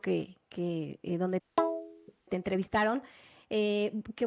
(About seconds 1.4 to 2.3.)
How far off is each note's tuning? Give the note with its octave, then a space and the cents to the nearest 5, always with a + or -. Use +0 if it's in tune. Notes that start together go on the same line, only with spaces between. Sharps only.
E4 +0 G#4 +0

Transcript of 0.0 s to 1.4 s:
que, eh, donde